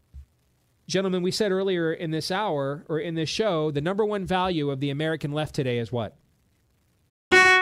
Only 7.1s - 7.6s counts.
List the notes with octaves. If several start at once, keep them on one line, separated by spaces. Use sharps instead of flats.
F#4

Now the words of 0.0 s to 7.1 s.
Gentlemen, we said earlier in this hour or in this show, the number one value of the American left today is what?